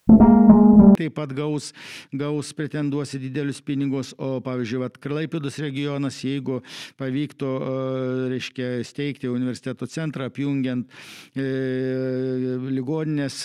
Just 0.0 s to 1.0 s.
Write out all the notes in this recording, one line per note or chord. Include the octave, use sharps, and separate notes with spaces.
A3
G#3 A#3
G#3 A#3
A#3
G3 A3